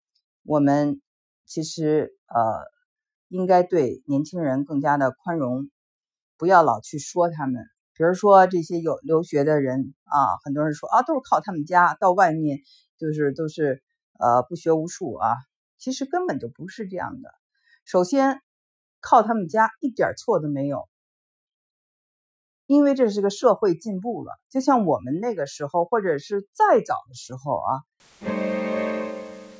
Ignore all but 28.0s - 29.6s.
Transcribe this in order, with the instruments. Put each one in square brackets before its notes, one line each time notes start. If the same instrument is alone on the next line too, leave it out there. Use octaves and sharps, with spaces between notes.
[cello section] G3 A3 D#4 C5 C#5